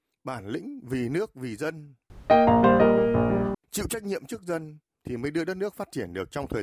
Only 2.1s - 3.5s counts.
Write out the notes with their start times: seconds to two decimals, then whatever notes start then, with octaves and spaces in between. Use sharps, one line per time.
2.30 A#3 D#5 G5
2.47 A#1 F5 A#5
2.63 G3 C5 F5
2.80 A#2 A#4 D#5
2.97 A#3
3.14 A#1
3.30 G3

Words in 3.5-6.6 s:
chịu trách nhiệm trước dân thì mới đưa đất nước phát triển được trong thời